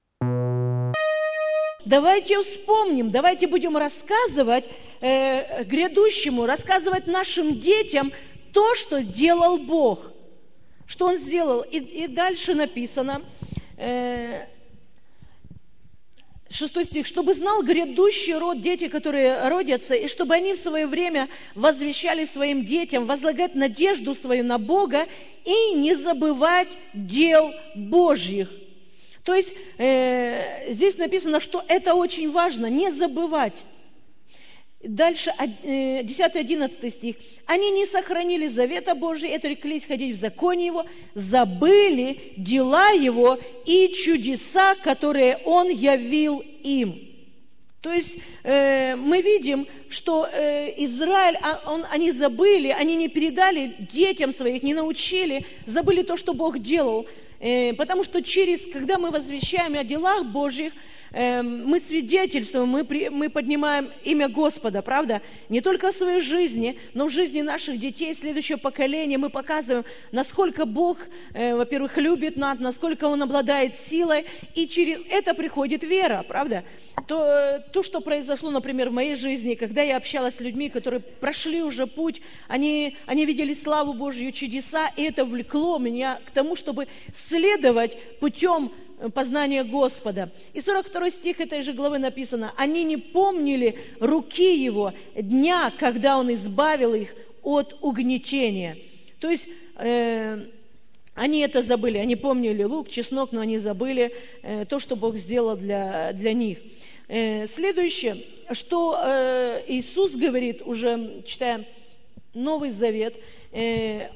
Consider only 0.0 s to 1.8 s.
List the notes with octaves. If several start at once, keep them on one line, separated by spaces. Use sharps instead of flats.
B2
D#5